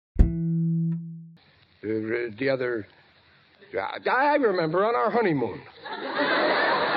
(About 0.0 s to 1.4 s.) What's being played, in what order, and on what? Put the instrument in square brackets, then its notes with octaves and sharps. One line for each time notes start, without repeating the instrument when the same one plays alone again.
[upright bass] E3